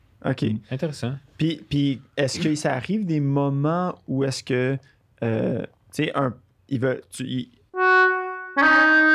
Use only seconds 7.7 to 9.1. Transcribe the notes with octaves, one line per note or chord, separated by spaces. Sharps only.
F#4
C#4
D#4